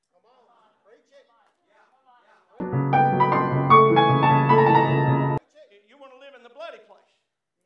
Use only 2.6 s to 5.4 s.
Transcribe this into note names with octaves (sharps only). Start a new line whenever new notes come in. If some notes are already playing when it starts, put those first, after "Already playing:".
Already playing: F#3 B3 D4
C#3
B3 G5
F#3
B5
D4 C6
C#3
A3 C#6
E3
G#5
C#3
A5
C#3
A3 B5
A#5
E3 A5
A#5
C#3
C#3